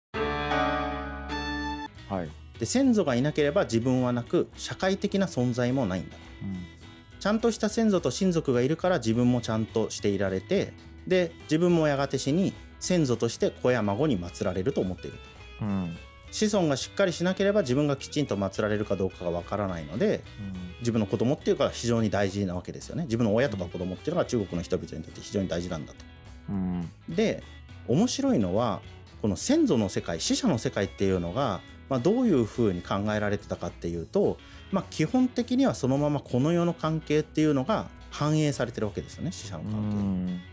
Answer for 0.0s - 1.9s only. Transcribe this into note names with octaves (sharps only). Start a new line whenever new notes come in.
C#2 D3 A3
C#4 D#5 F#5
D3 A5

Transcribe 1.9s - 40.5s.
と。はい。で先祖がいなければ自分はなく社会的な存在もないんだと。うんちゃんとした先祖と親族がいるから自分もちゃんとしていられてで自分もやがて死に先祖として子や孫に祀られると思っている。うん。子孫がしっかりしなければ自分がきちんと祀られるかどうかがわからないので自分の子供っていうか非常に大事なわけですよね。自分の親とか子供っていうのが中国の人々にとって非常に大事なんだと。うん。で面白いのはこの先祖の世界死者の世界っていうのが、まあ、どういうふうに考えられてたかっていうと、まあ、基本的にはそのままこの世の関係っていうのが反映されてるわけですよね死者のう関係、ん。